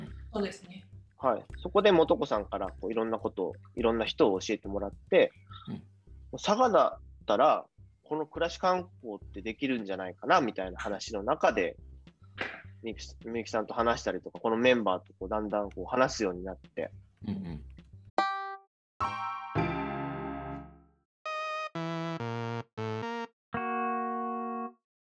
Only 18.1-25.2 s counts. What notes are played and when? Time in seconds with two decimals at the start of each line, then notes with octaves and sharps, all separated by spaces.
18.18 G4
19.00 G5 A#5 C6 C#6 E6
19.55 C#2 E3 F4 G4 A5 D7
21.26 D#5
21.75 E3
22.20 A#2
22.78 A2
23.02 A#3
23.54 A#3 F#4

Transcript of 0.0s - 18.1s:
そうですね。はい、そこで素子さんからこういろんなことを、いろんな人を教えてもらって、うん佐賀だったら、この暮らし観光ってできるんじゃないかなみたいな話の中で、みゆきさんと話したりとか、このメンバーとこうだんだんこう話すようになって、うんうん